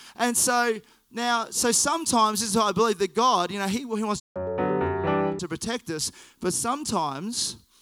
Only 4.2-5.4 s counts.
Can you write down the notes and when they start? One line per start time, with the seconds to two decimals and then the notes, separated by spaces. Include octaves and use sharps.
4.36 F#2 C#5
4.47 A4
4.58 D3 F#3 B3
4.69 G4
4.81 F#2
5.04 E3 G3 D4